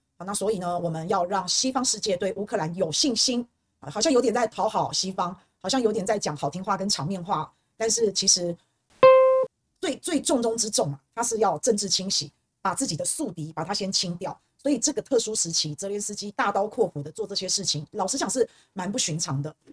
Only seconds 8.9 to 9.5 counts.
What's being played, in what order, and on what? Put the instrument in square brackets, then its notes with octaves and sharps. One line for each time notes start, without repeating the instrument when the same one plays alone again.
[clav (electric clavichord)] C5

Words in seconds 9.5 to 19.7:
最最重中之重啊，他是要政治清洗，把自己的宿敌把他先清掉。所以这个特殊时期，泽连斯基大刀阔斧的做这些事情，老实讲是蛮不寻常的。